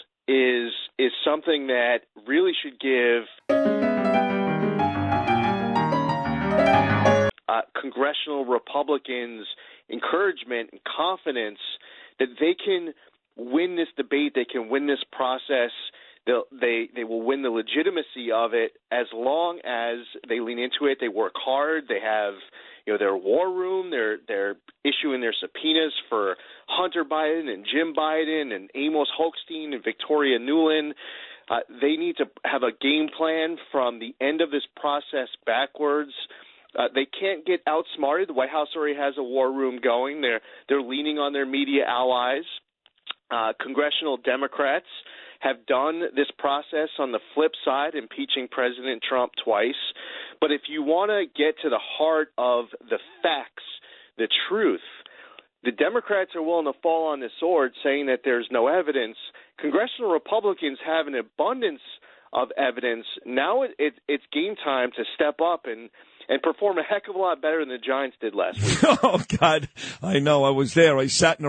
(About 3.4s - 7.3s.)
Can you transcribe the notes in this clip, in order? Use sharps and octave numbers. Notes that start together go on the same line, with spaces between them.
C#4 D#5
G#3
B3 E5
G3
E5
B3 G5
G3
D#3
G#3
G2 G#5
G1
B1 G#5
A#2 G5
G3 G#5
A#3
D#3 A#5
C#4 B5
C#3 A#5
D#2
G3
D#5
C#4 E5
G5
G#1 G#5
G#2
G#3 C#5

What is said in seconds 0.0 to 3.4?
is is something that really should give